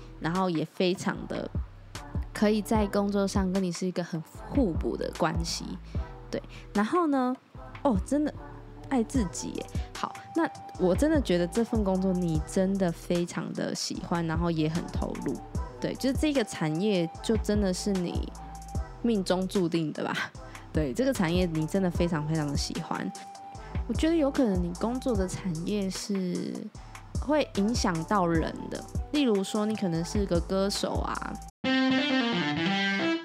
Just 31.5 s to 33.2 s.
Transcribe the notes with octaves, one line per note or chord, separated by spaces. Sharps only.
C4
C4
D4
C4
A#3
F3
D3
E3
G3
E4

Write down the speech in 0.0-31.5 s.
然后也非常的可以在工作上跟你是一个很互补的关系，对。然后呢，哦，真的爱自己。好，那我真的觉得这份工作你真的非常的喜欢，然后也很投入，对，就是这个产业就真的是你命中注定的吧？对，这个产业你真的非常非常的喜欢。我觉得有可能你工作的产业是。会影响到人的，例如说，你可能是个歌手啊、